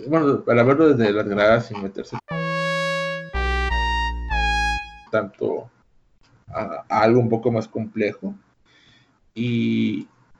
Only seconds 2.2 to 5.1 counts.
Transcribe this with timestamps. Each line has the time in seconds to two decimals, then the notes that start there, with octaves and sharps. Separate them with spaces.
2.31 E3 C#5
3.34 B1 G4
3.71 A#1 A#5
4.31 A1 G#5